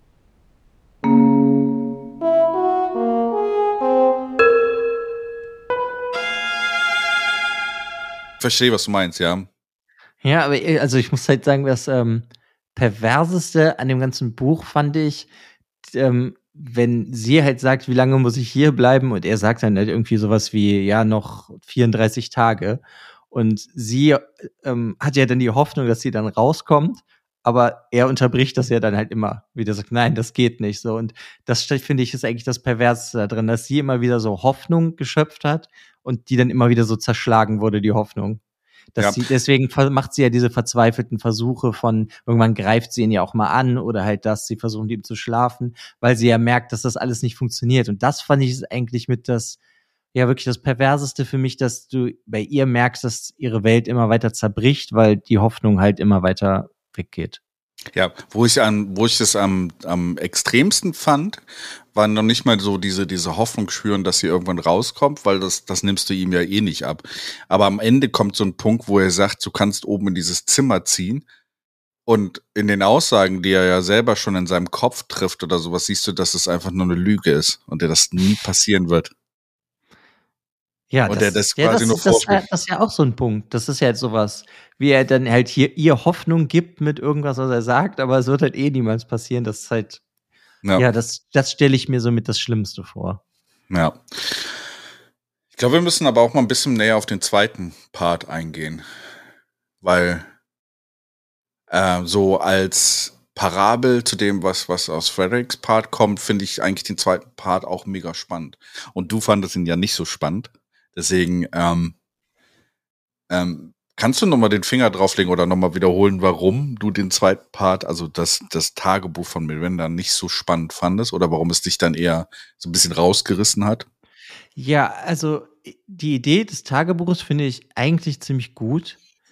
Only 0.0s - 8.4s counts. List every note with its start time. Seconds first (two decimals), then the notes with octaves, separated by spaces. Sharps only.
1.04 C#3 A#3
2.21 E4
2.54 F#4
2.95 A#3
3.32 G#4
3.81 C4
4.39 A#4 G#6
5.70 B4
6.14 F5 G#5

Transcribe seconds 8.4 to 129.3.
verstehe, was du meinst, ja. Ja, aber äh, also ich muss halt sagen, das ähm, perverseste an dem ganzen Buch fand ich, ähm, wenn sie halt sagt, wie lange muss ich hier bleiben und er sagt dann halt irgendwie sowas wie, ja, noch 34 Tage. Und sie ähm, hat ja dann die Hoffnung, dass sie dann rauskommt, aber er unterbricht das ja dann halt immer wieder sagt, nein, das geht nicht so. Und das finde ich ist eigentlich das Perverse da drin, dass sie immer wieder so Hoffnung geschöpft hat und die dann immer wieder so zerschlagen wurde, die Hoffnung. Dass ja. sie, deswegen macht sie ja diese verzweifelten Versuche von, irgendwann greift sie ihn ja auch mal an oder halt das, sie versuchen ihm zu schlafen, weil sie ja merkt, dass das alles nicht funktioniert. Und das fand ich eigentlich mit das, ja wirklich das Perverseste für mich, dass du bei ihr merkst, dass ihre Welt immer weiter zerbricht, weil die Hoffnung halt immer weiter weggeht. Ja, wo ich an, wo ich das am, am extremsten fand, war noch nicht mal so diese, diese Hoffnung spüren, dass sie irgendwann rauskommt, weil das, das nimmst du ihm ja eh nicht ab. Aber am Ende kommt so ein Punkt, wo er sagt, du kannst oben in dieses Zimmer ziehen. Und in den Aussagen, die er ja selber schon in seinem Kopf trifft oder sowas, siehst du, dass es einfach nur eine Lüge ist und der das nie passieren wird. Ja, und das, der das ja, quasi das, nur das, das, das ist ja auch so ein Punkt. Das ist ja halt sowas, wie er dann halt hier ihr Hoffnung gibt mit irgendwas, was er sagt, aber es wird halt eh niemals passieren. Das ist halt, ja, ja das, das stelle ich mir so mit das Schlimmste vor. Ja. Ich glaube, wir müssen aber auch mal ein bisschen näher auf den zweiten Part eingehen. Weil äh, so als Parabel zu dem, was, was aus Fredericks Part kommt, finde ich eigentlich den zweiten Part auch mega spannend. Und du fandest ihn ja nicht so spannend. Deswegen, ähm, ähm, kannst du nochmal den Finger drauflegen oder nochmal wiederholen, warum du den zweiten Part, also das, das Tagebuch von Miranda nicht so spannend fandest oder warum es dich dann eher so ein bisschen rausgerissen hat? Ja, also die Idee des Tagebuchs finde ich eigentlich ziemlich gut.